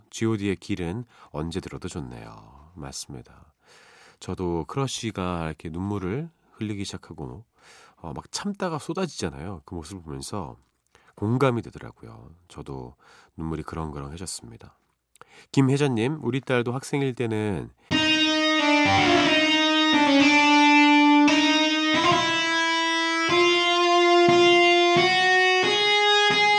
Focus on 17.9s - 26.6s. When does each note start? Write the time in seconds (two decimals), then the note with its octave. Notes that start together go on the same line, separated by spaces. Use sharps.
17.92 D#4
18.60 D4
18.86 G4
18.97 F#4
19.06 F4
19.16 E4
19.26 D#4
19.94 D4
20.06 C#4
20.20 D4
21.28 D#4
21.94 E4
22.04 F4
22.12 E4
23.29 F4
24.29 F4
24.97 F#4
25.64 G#4
26.31 G#4